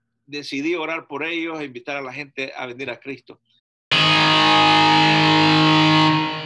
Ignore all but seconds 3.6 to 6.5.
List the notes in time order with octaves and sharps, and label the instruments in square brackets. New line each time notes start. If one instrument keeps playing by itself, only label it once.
[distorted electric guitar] D#3 G#4